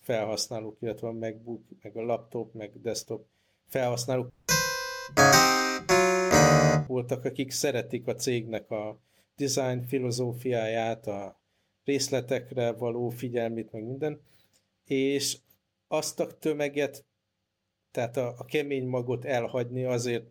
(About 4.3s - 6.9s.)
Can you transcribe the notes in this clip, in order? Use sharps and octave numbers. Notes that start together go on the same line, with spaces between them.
B4 C5
G#2 C#3 G#5
C4 D#4 G4 C5 D#5 F#5
F#3 F4
D#2 D3 D#4 B5